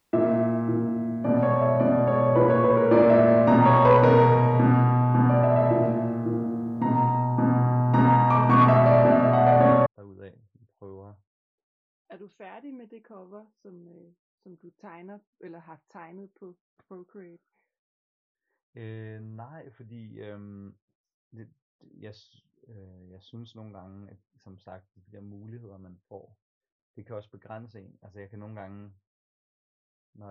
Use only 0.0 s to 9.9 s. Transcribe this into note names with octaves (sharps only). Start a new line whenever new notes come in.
A#2 E5
A#2
B2 D5
C#5
E5
B2 D5
C#5
A#2 B4
C#5
B4
A#4
A#2 D5
E5
B2 A#5
C#5
B4
B2 A#4
B2
B2
D5
E5
E5
A#2
A#2
B2 A#5
B2
B2 A#5
D6
B2 C#6
E5
D5
B2 E5
E5
F#5
D5
B2 C#5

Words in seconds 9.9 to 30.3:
derudaf, prøver. Er du færdig med det cover, som, øh, som du tegner, eller har tegnet på Procreate? Øh, nej, fordi øh, det, jeg, øh, jeg synes nogle gange, at som sagt, de der muligheder, man får, det kan også begrænse en. Altså jeg kan nogle gange, når